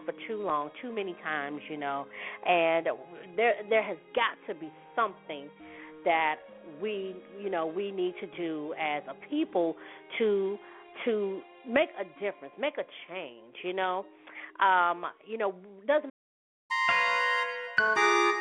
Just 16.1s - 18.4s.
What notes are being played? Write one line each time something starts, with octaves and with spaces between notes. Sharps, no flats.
A#5 C6
B4 C#5 F5
A3 F#6
F4 G#4 A#5 D6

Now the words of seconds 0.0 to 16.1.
for too long, too many times, you know, and there there has got to be something that we you know we need to do as a people to to make a difference, make a change, you know. Um, you know, doesn't